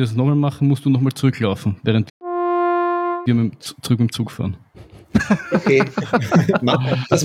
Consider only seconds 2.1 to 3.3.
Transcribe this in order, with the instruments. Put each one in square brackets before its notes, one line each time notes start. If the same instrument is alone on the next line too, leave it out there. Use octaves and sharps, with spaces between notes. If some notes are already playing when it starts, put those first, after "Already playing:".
[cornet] F4